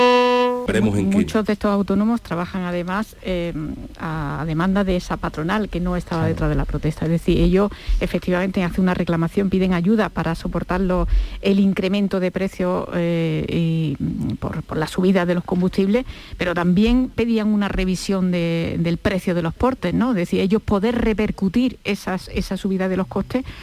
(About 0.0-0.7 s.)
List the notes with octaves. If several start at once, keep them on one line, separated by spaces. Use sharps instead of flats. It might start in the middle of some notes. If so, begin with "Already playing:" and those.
Already playing: B3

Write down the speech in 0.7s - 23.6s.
muchos de estos autónomos trabajan además em, a demanda de esa patronal que no estaba detrás de la protesta. Es decir, ellos efectivamente hacen una reclamación, piden ayuda para soportarlo el incremento de precios eh, y, por, la subida de los combustibles, pero también pedían una revisión del precio de los portes, ¿no? Es decir, ellos poder repercutir esas, esa subida de los costes